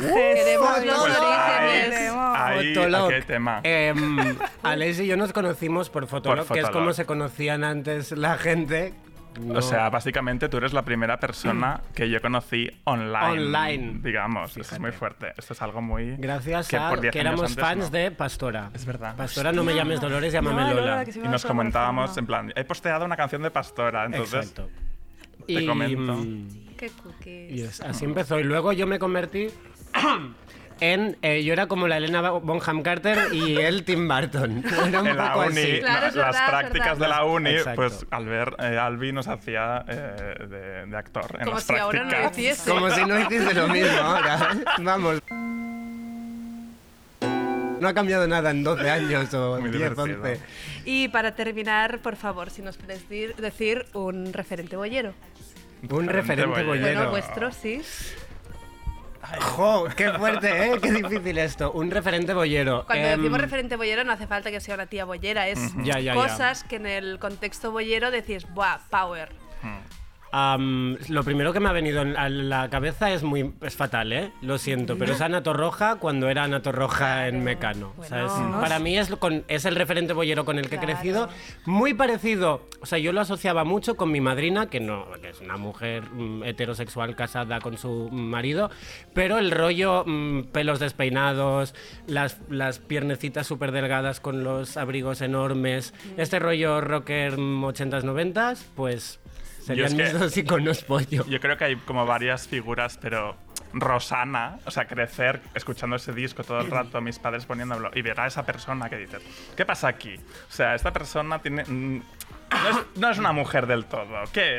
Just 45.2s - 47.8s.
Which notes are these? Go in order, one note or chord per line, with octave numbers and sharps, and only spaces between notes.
A#3 C7
B2 C4 E4 B4 G5